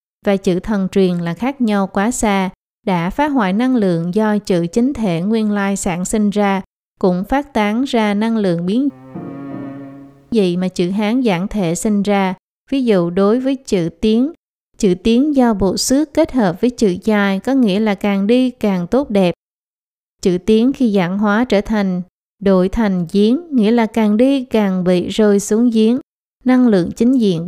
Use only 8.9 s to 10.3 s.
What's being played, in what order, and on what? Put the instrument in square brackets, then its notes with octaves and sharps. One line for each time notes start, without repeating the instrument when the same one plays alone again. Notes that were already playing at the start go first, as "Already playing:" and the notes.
Already playing: [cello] C3
[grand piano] A2 F3 A#3 D#4 [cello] C#3
[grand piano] B2 G3 B3 D#4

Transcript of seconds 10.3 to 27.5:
dị mà chữ Hán giản thể sinh ra. Ví dụ đối với chữ tiếng, chữ tiếng do bộ xước kết hợp với chữ dài có nghĩa là càng đi càng tốt đẹp. Chữ tiếng khi giảng hóa trở thành đổi thành giếng nghĩa là càng đi càng bị rơi xuống giếng. Năng lượng chính diện